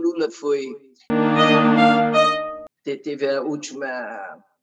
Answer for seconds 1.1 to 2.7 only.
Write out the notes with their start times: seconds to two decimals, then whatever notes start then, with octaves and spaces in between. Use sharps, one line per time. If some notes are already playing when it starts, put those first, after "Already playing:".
Already playing: D#3 A#3 D4
1.37 D#5
1.77 F5
2.14 D#5